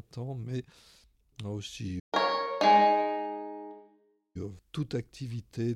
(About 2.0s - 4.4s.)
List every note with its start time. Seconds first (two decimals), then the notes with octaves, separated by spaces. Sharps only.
2.14 A#4 C#5
2.61 G#3 D#4